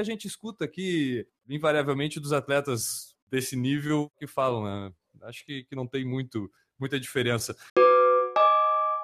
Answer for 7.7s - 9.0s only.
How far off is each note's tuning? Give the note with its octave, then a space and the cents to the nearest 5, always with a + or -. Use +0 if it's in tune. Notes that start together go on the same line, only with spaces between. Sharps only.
F#4 -10 B4 +25 D6 +5
D#5 +0 G#5 +5 D6 +0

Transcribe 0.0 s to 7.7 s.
a gente escuta aqui, invariavelmente, dos atletas desse nível que falam, né? Acho que, que não tem muito muita diferença.